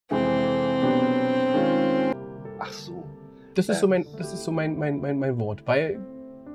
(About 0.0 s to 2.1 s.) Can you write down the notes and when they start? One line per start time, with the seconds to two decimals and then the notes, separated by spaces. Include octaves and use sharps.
0.11 F2 C3 E3 G#3 C4
0.82 B2 F#3 B3 D4 G4
1.54 D#3 G#3 C#4 F4